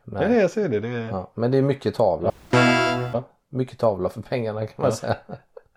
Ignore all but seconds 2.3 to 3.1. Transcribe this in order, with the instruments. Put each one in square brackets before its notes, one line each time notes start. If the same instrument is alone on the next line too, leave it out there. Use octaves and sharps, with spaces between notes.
[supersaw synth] B2 [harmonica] E4 F5